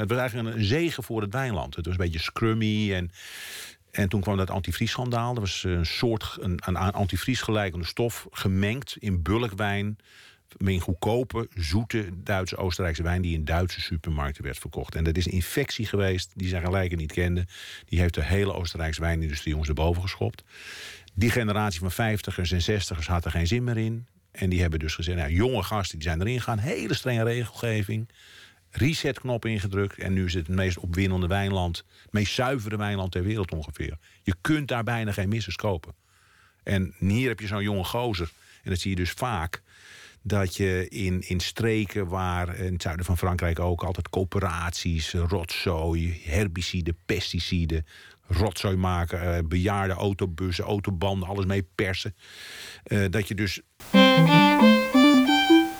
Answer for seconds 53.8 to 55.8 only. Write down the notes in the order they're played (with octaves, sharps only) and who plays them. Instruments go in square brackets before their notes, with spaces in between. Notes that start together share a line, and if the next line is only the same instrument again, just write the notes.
[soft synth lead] G3 [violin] C4
[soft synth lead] E3
[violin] D4
[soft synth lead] E3
G3
[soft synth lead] A3 [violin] C5
[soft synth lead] C4 [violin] D5
[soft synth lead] D4
C4
[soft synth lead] D4 [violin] G5
[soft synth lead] E4